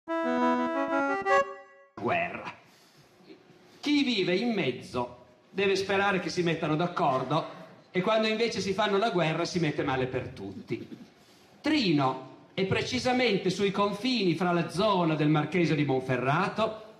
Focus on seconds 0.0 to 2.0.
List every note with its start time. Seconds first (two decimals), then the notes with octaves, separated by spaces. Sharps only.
0.08 E4
0.25 B3
0.41 E4
0.58 E4
0.75 C#4
0.91 C#4
1.08 G4
1.25 G4 C#5